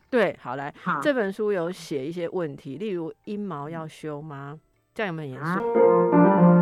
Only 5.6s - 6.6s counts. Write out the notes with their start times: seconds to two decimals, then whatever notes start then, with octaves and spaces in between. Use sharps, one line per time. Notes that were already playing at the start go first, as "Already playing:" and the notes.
Already playing: A#3
5.75 F3 A#3
6.12 F3 D4
6.24 G3
6.38 F3